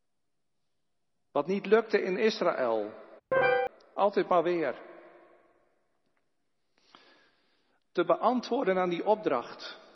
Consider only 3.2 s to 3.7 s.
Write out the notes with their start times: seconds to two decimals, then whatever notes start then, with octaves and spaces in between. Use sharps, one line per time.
3.32 C5
3.37 B4
3.41 G5